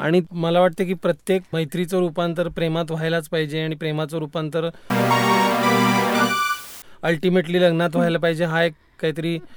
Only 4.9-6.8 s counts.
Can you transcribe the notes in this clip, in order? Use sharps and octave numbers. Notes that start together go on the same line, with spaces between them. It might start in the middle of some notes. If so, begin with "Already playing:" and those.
Already playing: B2 G3 A#3
A#5 C#6
B5 D6
D6 F#6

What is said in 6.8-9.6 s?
अल्टिमेटली लग्नात व्हायला पाहिजे हा एक काहीतरी